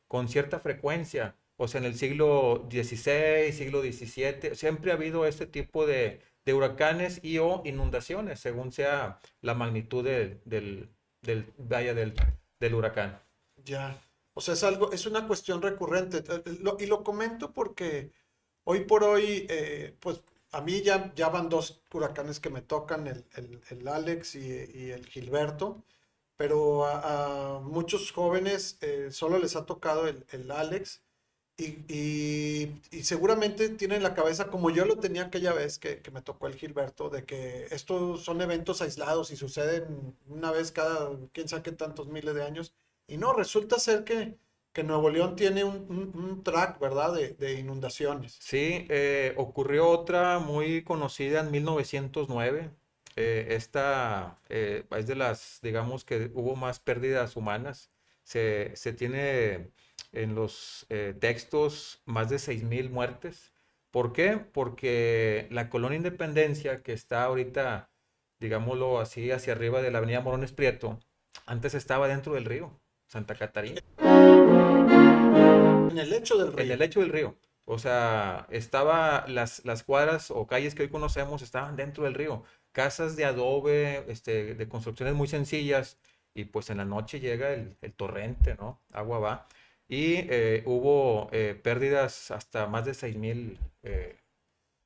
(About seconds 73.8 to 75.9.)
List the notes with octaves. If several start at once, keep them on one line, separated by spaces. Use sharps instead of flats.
F#3 C#4 D#4 F#4
F3 A#3 C#4
D#3 A#3 C#4 F4
D#3 G#3 C4 D#4